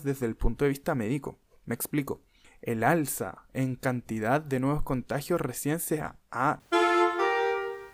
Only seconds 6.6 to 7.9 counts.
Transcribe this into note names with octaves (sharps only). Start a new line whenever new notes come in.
F4 A4
G4 A#4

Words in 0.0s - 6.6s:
desde el punto de vista médico. Me explico. El alza en cantidad de nuevos contagios recién se ha